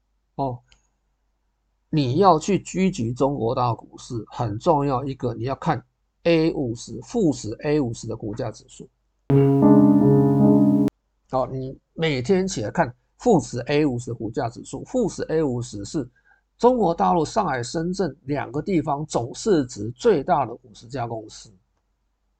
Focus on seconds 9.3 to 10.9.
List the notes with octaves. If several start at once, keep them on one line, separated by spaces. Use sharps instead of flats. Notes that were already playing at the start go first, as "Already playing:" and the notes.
Already playing: C#3
G#3 D4
C#3
G#3 D4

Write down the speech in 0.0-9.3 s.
哦，你要去狙击中国大陆股市，很重要一个，你要看 A 五十富时 A 五十的股价指数。